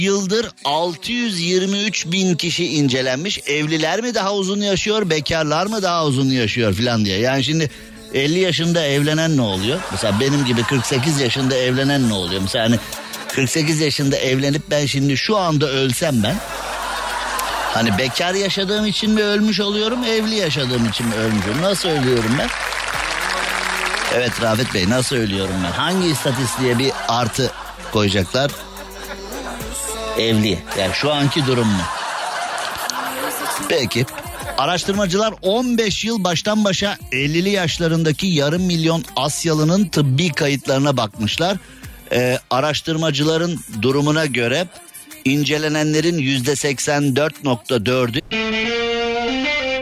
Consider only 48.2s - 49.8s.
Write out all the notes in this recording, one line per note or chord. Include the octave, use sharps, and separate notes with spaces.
A3
A3
A#3
C4
D4
C4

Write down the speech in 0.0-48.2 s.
yıldır 623 bin kişi incelenmiş. Evliler mi daha uzun yaşıyor, bekarlar mı daha uzun yaşıyor filan diye. Yani şimdi 50 yaşında evlenen ne oluyor? Mesela benim gibi 48 yaşında evlenen ne oluyor? Mesela hani 48 yaşında evlenip ben şimdi şu anda ölsem ben Hani bekar yaşadığım için mi ölmüş oluyorum, evli yaşadığım için mi ölmüş oluyorum? Nasıl ölüyorum ben? Evet Rafet Bey nasıl ölüyorum ben? Hangi istatistiğe bir artı koyacaklar? Evli. Yani şu anki durum mu? Peki. Araştırmacılar 15 yıl baştan başa 50'li yaşlarındaki yarım milyon Asyalı'nın tıbbi kayıtlarına bakmışlar. Ee, araştırmacıların durumuna göre incelenenlerin yüzde 84.4'ü